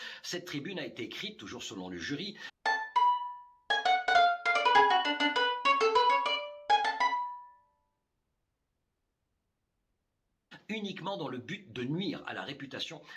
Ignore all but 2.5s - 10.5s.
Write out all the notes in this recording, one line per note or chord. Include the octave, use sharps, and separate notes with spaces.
A5
B5
G#5
F#5
F#5
F5
F5
D5
B4
G#4
F#4
D4
D4
B4
C#5
A4
B4
C#5
D5
G#5
A5
B5